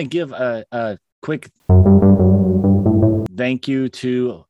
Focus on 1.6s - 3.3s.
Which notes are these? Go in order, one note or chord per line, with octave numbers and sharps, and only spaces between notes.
F#2
G2
G2
F#2
G2
F#2
G2
A2
A2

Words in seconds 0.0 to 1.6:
give a, a quick